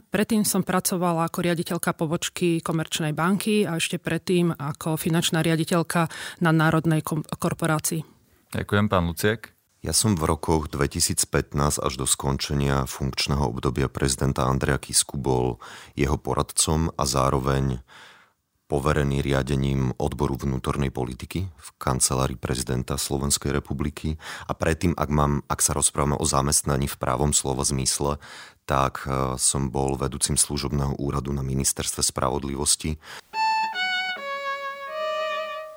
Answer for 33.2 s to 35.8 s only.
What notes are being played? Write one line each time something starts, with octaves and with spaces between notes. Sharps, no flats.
A5
F#5
C#5
D5 D#5